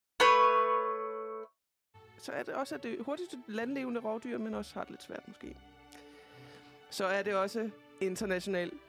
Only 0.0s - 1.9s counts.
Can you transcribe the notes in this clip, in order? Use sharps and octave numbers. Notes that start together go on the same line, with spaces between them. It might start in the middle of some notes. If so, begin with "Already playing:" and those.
A3 B4 C#5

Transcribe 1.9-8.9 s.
Så er det også at det hurtigste landlevende rovdyr, men også har det lidt svært måske. Så er det også International